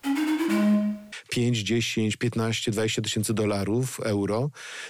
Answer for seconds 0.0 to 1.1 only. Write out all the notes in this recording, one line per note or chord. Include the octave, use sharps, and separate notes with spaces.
C#4
D#4
D#4
E4
G#3